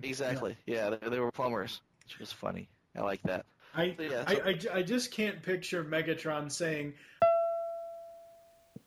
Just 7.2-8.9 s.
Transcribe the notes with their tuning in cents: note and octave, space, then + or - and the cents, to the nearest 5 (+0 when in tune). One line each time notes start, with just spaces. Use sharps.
E5 +35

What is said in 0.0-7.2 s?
exactly. Yeah, they, they were plumbers, which was funny. I like that. I, Yeah, I, so- I, ju- I just can't picture Megatron saying,